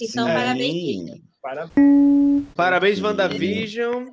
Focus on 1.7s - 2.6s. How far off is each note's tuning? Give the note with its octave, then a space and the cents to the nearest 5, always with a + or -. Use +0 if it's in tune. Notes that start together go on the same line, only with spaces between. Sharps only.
C#4 +35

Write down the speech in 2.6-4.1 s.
Parabéns. WandaVision.